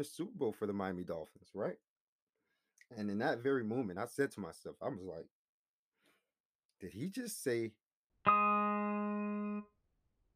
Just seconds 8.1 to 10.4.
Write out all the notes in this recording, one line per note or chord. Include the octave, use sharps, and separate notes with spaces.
G#3 D#6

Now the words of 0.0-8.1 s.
Super Bowl for the Miami Dolphins, right?" And in that very moment, I said to myself, I was like, "Did he just say